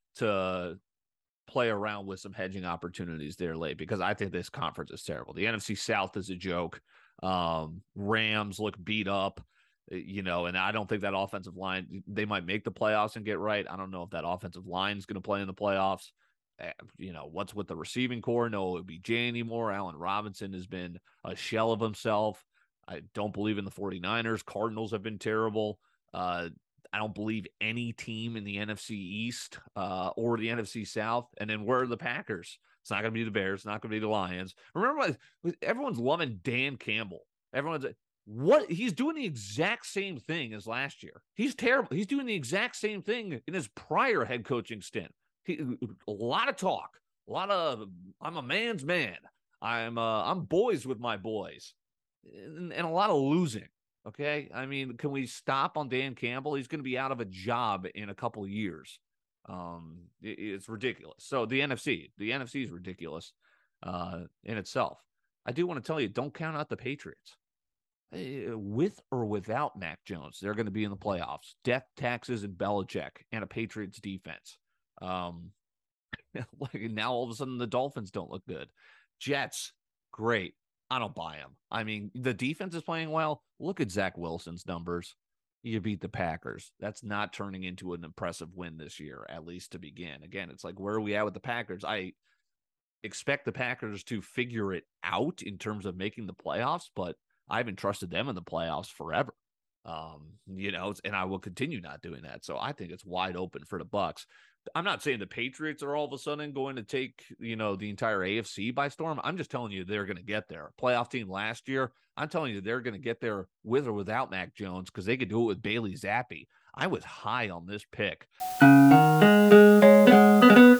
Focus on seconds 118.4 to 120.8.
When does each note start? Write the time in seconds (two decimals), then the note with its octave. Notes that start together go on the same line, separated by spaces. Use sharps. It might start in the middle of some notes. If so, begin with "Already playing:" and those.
Already playing: F#5
118.61 C#3 F#6
118.91 D#3 F#5
119.21 G#3 G#4
119.51 G#3 G#4
119.82 G#3 C#5
120.07 B3
120.11 G#3 F#5
120.42 B3 D#6
120.50 G#3
120.56 B3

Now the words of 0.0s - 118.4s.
to play around with some hedging opportunities there late because I think this conference is terrible. The NFC South is a joke. Um, Rams look beat up, you know, and I don't think that offensive line. They might make the playoffs and get right. I don't know if that offensive line is going to play in the playoffs. Eh, you know, what's with the receiving core? No OBJ anymore. Allen Robinson has been a shell of himself. I don't believe in the 49ers. Cardinals have been terrible. Uh, I don't believe any team in the NFC East uh, or the NFC South. And then where are the Packers? It's not going to be the Bears. It's not going to be the Lions. Remember, everyone's loving Dan Campbell. Everyone's what he's doing the exact same thing as last year. He's terrible. He's doing the exact same thing in his prior head coaching stint. He, a lot of talk, a lot of I'm a man's man. I'm uh, I'm boys with my boys and, and a lot of losing. Okay. I mean, can we stop on Dan Campbell? He's going to be out of a job in a couple years. Um, it, it's ridiculous. So the NFC, the NFC is ridiculous uh, in itself. I do want to tell you, don't count out the Patriots. With or without Mac Jones, they're going to be in the playoffs. Death taxes and Belichick and a Patriots defense. Um, like now all of a sudden the Dolphins don't look good. Jets, great. I don't buy them. I mean, the defense is playing well. Look at Zach Wilson's numbers. You beat the Packers. That's not turning into an impressive win this year, at least to begin. Again, it's like, where are we at with the Packers? I expect the Packers to figure it out in terms of making the playoffs, but I haven't trusted them in the playoffs forever. Um, you know, and I will continue not doing that. So I think it's wide open for the Bucks. I'm not saying the Patriots are all of a sudden going to take, you know, the entire AFC by storm. I'm just telling you they're going to get there. Playoff team last year, I'm telling you they're going to get there with or without Mac Jones because they could do it with Bailey Zappe. I was high on this pick.